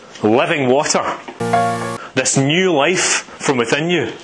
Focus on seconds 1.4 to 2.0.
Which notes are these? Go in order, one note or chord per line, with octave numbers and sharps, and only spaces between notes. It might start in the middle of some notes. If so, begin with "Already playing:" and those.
Already playing: A#2 F3
C#5 F5
C#5